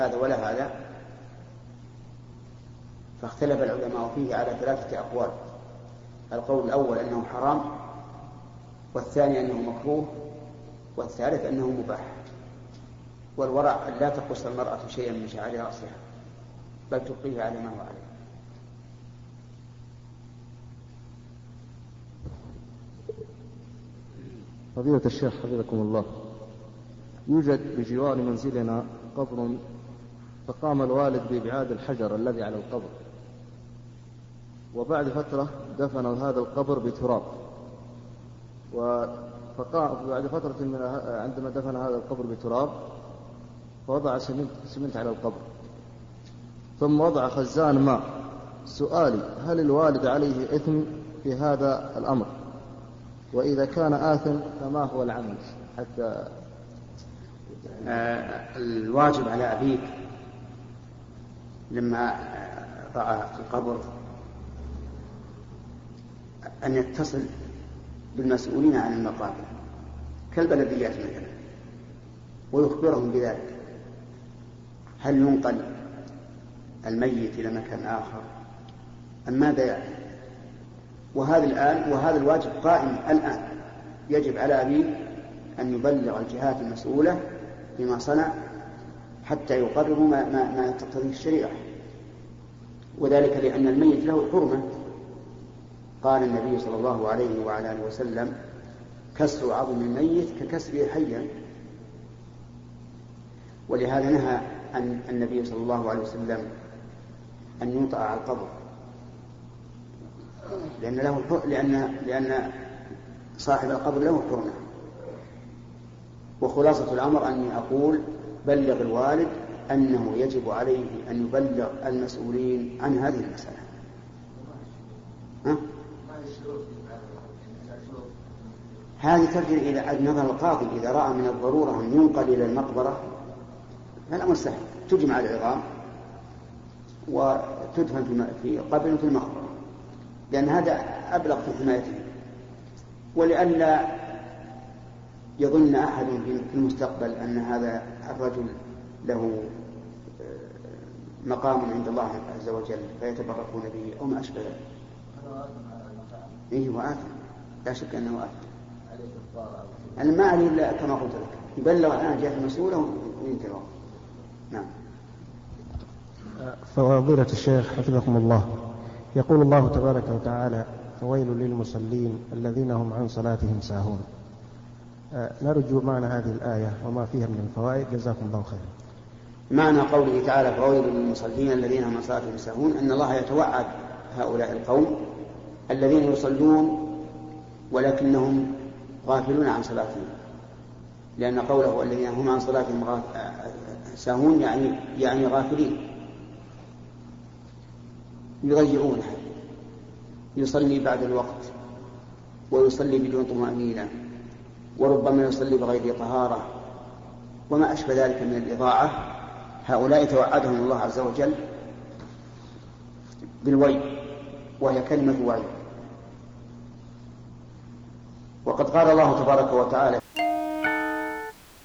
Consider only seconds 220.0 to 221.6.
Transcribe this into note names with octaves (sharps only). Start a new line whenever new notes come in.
D#4 F5 F7
A4 F#5